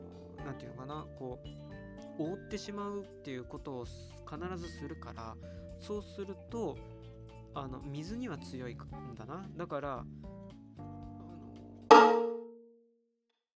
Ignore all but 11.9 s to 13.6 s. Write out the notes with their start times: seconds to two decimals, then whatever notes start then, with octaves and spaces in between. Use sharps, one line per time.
11.91 A#3 A4 A#4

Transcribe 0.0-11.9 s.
何て言うのかなこう覆ってしまうっていうことを必ずするからそうするとあの水には強いんだなだからあの